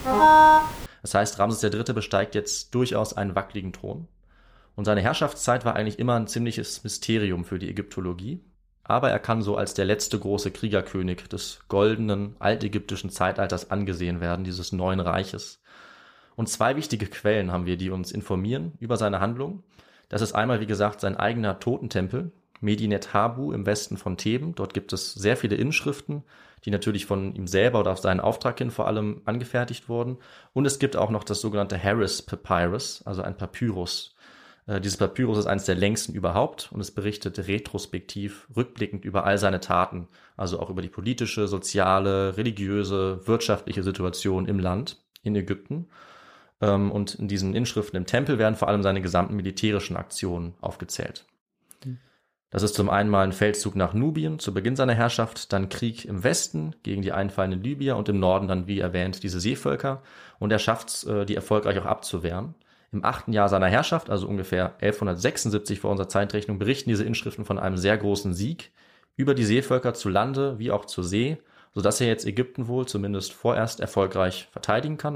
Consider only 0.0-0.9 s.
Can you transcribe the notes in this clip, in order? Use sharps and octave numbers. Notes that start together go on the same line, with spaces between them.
C4
G#3
D#4